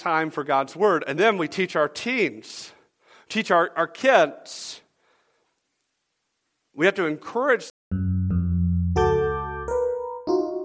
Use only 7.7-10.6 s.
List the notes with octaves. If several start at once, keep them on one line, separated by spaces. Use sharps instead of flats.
F#2
F2
C#2 F#4 A4 A5 D6 G6
A#4 B4
D#4 F4 F#4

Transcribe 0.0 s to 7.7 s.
time for God's word, and then we teach our teens, teach our, our kids. We have to encourage